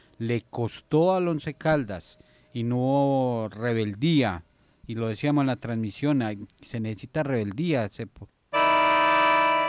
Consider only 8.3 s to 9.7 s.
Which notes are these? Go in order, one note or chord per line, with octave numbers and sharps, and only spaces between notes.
D#3 E4 D5 D#5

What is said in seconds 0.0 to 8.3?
le costó al Once Caldas y no hubo rebeldía. Y lo decíamos en la transmisión, hay- se necesita rebeldía, se,